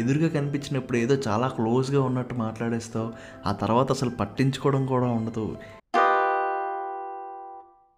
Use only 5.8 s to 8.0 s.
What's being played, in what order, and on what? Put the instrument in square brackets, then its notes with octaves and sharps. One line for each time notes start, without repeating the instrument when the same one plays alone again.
[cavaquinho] F4 G4 B4 D#5